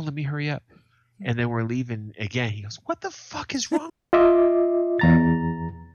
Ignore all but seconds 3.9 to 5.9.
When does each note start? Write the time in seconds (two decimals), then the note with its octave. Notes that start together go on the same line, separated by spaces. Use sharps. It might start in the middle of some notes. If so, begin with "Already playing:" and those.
4.13 F4 D#5 E5 D6
4.99 E2 A#5 A6